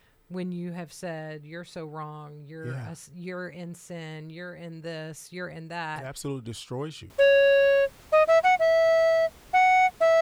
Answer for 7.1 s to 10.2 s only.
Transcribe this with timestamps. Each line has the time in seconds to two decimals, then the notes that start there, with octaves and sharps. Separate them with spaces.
7.18 C#5
8.12 D#5
8.28 E5
8.44 F#5
8.59 E5
9.53 F#5
10.01 E5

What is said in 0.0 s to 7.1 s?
when you have said you're so wrong you're Yeah. a you're in sin you're in this you're in that it absolutely destroys you.